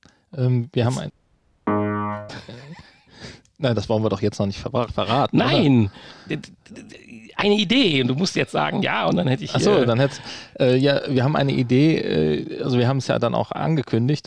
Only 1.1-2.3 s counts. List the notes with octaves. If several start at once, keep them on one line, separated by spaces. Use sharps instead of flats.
G#2